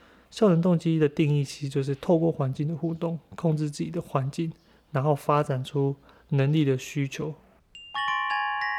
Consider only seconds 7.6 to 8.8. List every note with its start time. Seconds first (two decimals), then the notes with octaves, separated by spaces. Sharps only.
7.75 F7
7.95 G#5 C#6 A6 A#6 F#7
8.08 C6 A6 D7
8.30 G#5 G#6 A6 F7
8.61 A#6 B6